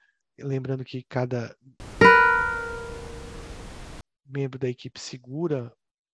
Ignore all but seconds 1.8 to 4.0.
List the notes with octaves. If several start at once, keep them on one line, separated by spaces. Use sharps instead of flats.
A#4 B4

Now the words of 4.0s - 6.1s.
membro da equipe segura